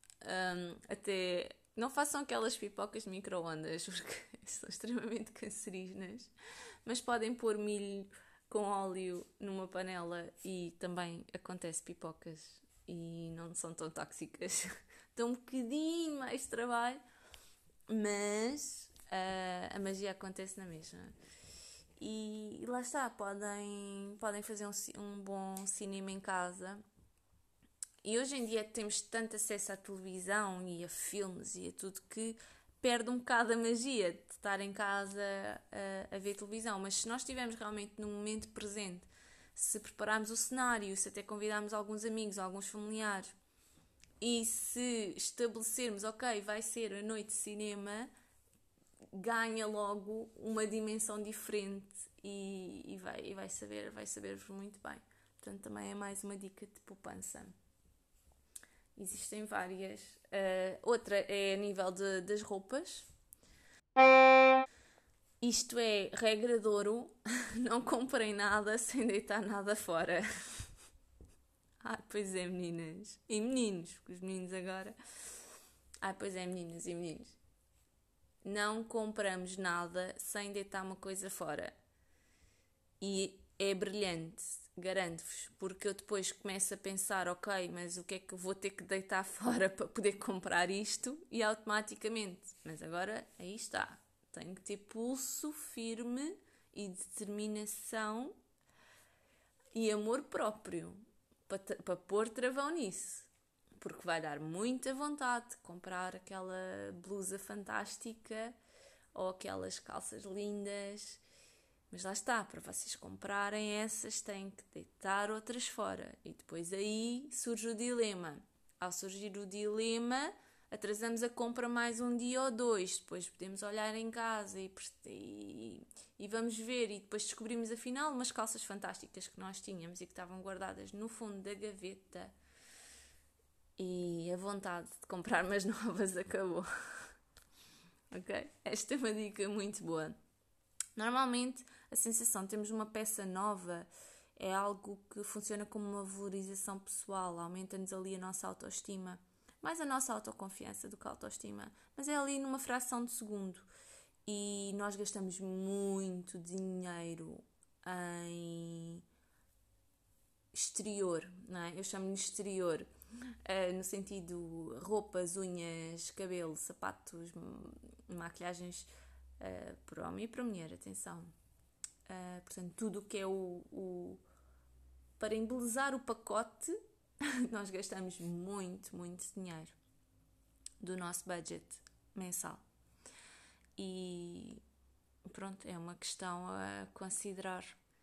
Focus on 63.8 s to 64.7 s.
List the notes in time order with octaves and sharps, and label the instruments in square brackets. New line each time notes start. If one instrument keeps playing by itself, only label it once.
[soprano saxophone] C4